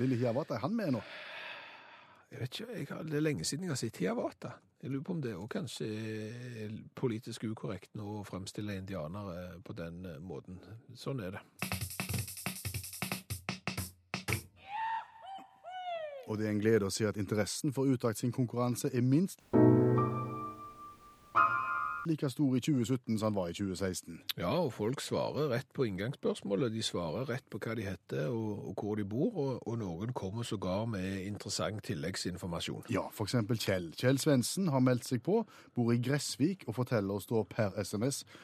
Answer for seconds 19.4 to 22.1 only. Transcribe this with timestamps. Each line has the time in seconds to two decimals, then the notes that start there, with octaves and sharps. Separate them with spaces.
19.53 G#2 B2 A3 D#4 F#4
19.98 D6
21.35 C6 D6 D#6 F6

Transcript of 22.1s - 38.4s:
like stor i 2017 som han var i 2016. Ja, og folk svarer rett på inngangsspørsmålet. De svarer rett på hva de heter og, og hvor de bor, og, og noen kommer sågar med interessant tilleggsinformasjon. Ja, for eksempel Kjell. Kjell Svendsen har meldt seg på, bor i Gressvik og forteller oss da per SMS